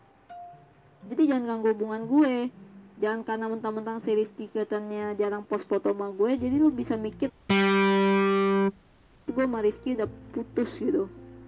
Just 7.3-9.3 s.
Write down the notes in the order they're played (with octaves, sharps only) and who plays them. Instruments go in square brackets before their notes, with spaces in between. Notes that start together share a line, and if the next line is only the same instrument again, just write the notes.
[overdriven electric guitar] G3